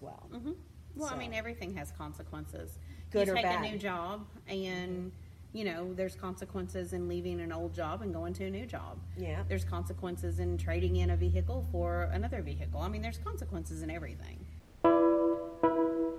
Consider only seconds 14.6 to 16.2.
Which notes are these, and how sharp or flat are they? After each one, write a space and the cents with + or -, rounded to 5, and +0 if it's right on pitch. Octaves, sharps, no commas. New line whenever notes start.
E4 +30 B4 +10 D5 +0
E4 +0 B4 -25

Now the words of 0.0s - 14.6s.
well. hmm Well, So- I mean, everything has consequences. Good you or take bad. a new job, and you know there's consequences in leaving an old job and going to a new job. Yeah. There's consequences in trading in a vehicle for another vehicle. I mean, there's consequences in everything.